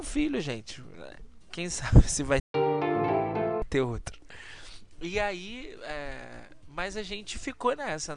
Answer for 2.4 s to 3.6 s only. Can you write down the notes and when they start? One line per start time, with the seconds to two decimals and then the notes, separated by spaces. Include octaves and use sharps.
2.54 D3 G4 A#4
2.82 F4 A4
2.95 A1
3.04 A4
3.08 E4 G4
3.35 A3 F4 A4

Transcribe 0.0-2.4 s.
filho, gente. Quem sabe se vai